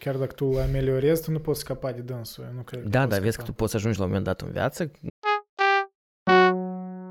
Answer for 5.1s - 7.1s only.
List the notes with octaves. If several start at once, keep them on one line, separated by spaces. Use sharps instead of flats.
G#4
G4
F#3 F#4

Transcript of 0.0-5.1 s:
Chiar dacă tu îl ameliorezi, tu nu poți scapa de dânsul. Eu nu cred că Da, poți dar vezi că scapa. tu poți să ajungi la un moment dat în viață,